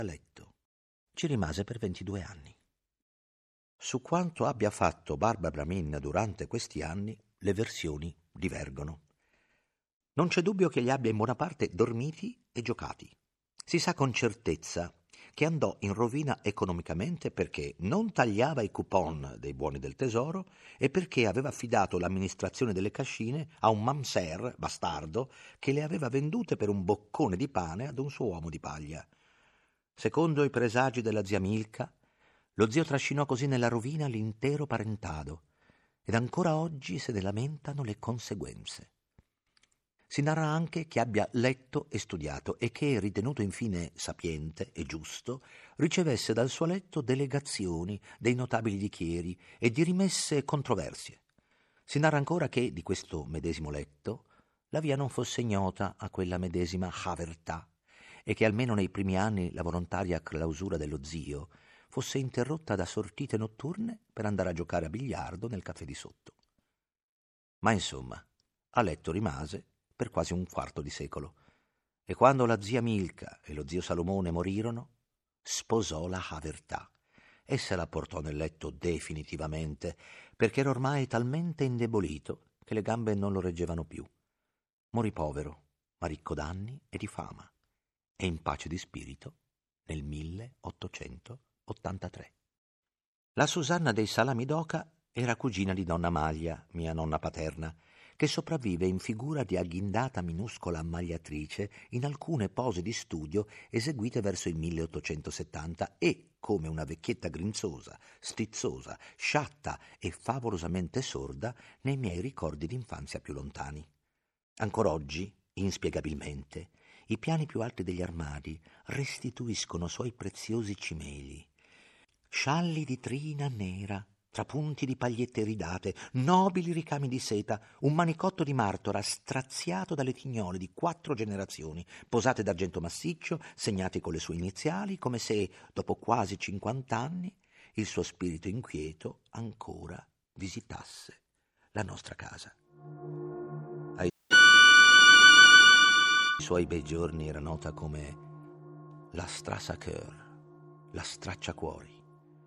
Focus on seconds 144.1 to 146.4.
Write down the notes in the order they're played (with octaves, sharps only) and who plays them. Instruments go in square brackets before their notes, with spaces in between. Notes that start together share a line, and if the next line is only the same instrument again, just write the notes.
[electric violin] D6 F#6